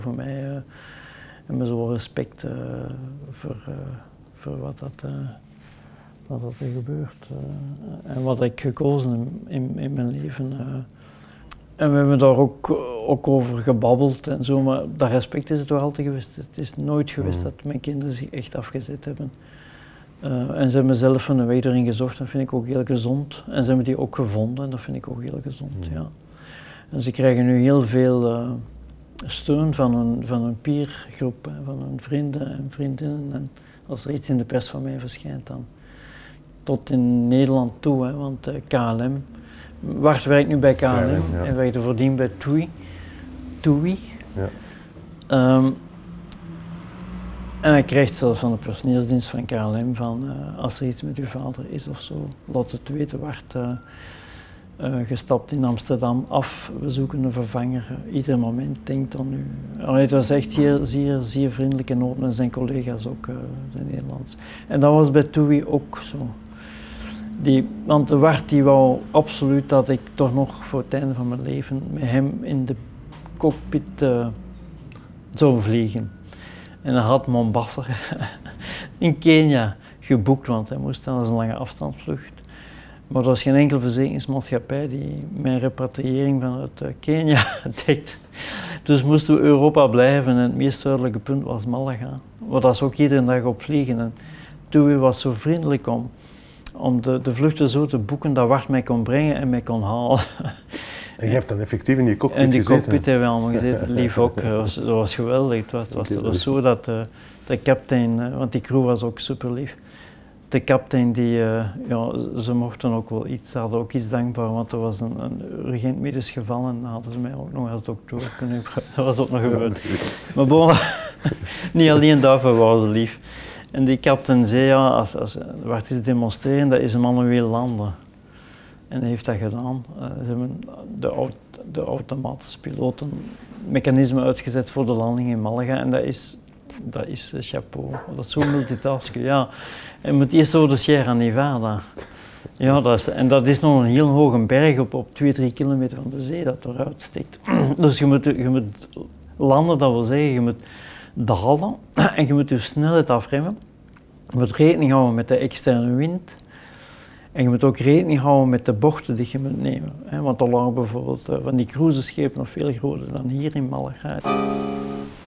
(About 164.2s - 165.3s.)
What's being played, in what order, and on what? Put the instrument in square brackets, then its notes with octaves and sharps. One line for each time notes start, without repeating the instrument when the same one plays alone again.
[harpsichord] C#2 F3 B3 G4 D#5 D6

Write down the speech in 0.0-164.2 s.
over mij, uh, hebben ze wel respect voor, voor wat dat wat er gebeurt uh, en wat ik gekozen in, in mijn leven. Uh. En we hebben daar ook, ook over gebabbeld en zo, maar dat respect is het wel altijd geweest. Het is nooit geweest mm. dat mijn kinderen zich echt afgezet hebben. Uh, en ze hebben zelf een weg erin gezocht, dat vind ik ook heel gezond. En ze hebben die ook gevonden, en dat vind ik ook heel gezond, mm. ja. En ze krijgen nu heel veel steun van een, van een peergroep, van hun vrienden en vriendinnen. En als er iets in de pers van mij verschijnt, dan tot in Nederland toe, hè, want uh, eh, KLM. Wart werkt nu bij KLM, KLM en werkte voordien bij TUI. TUI. Ja. Um, en hij krijgt zelfs van de personeelsdienst van KLM van uh, als er iets met uw vader is of zo, laat het weten. Wart uh, gestapt in Amsterdam af, we zoeken een vervanger. ieder moment denkt aan u. Allee, het was echt zeer, zeer, zeer vriendelijk en open en zijn collega's ook, de Nederlands. En dat was bij TUI ook zo. Die, want de Wart die wou absoluut dat ik toch nog voor het einde van mijn leven met hem in de cockpit uh, zou vliegen. En hij had Mombasa in Kenia geboekt, want hij moest dan als een lange afstandsvlucht. Maar er was geen enkele verzekeringsmaatschappij die mijn repatriëring vanuit uh, Kenia dekt. Dus moesten we Europa blijven en het meest zuidelijke punt was Malaga. Waar dat ook iedere dag op vliegen. En toen was zo vriendelijk om om de, de vluchten zo te boeken dat Wart mij kon brengen en mij kon halen. En je hebt dan effectief in die cockpit gezeten? In die cockpit hebben we allemaal gezeten, lief ook. Dat was, dat was geweldig. Het was, het was, zo dat uh, de captain, uh, want die crew was ook super lief, de kapitein, die, eh, ja, ze mochten ook wel iets, ze hadden ook iets dankbaar, want er was een, een urgent medisch geval en hadden ze mij ook nog als dokter kunnen Dat was ook nog gebeurd. maar bon, niet alleen daarvoor waren ze lief. En die kapitein zei, ja, als, als is demonstreren, dat is een man weer landen. En hij heeft dat gedaan. Uh, ze hebben de, de automatische piloten mechanisme uitgezet voor de landing in Malaga en dat is, dat is chapeau. Dat is zo multitasken, ja. Je moet eerst over de Sierra Nevada. Ja, dat is, en dat is nog een heel hoge berg op, op 2, 3 kilometer van de zee dat eruit steekt. Dus je moet, je moet landen, dat wil zeggen, je moet dalen en je moet je snelheid afremmen. Je moet rekening houden met de externe wind. En je moet ook rekening houden met de bochten die je moet nemen. Want er lagen bijvoorbeeld uh, van die cruiseschepen nog veel groter dan hier in Malaga